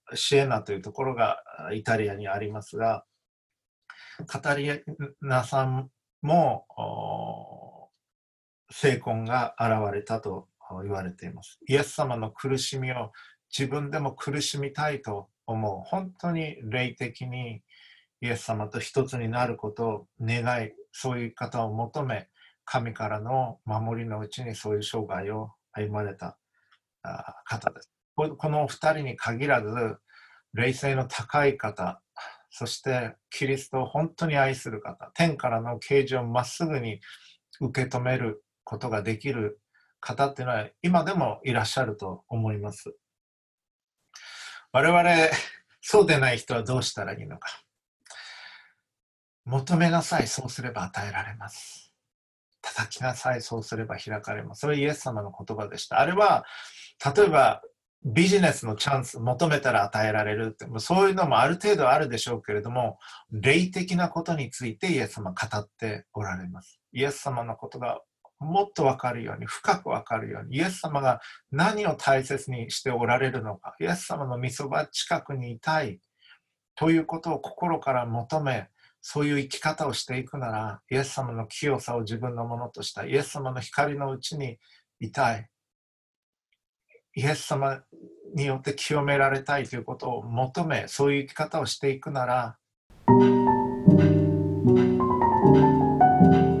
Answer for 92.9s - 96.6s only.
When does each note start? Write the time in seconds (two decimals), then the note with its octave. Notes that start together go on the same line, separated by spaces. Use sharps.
93.08 B2 G3 A#5
93.47 A5
93.86 G2 D#3 F#3
94.64 B2 F#3
95.00 C6
95.10 B5
95.22 A#5
95.32 A5
95.42 F2 D3 G3 G#5
95.62 A5
95.81 G#5
96.01 F#5
96.20 F2 C3 E3 G3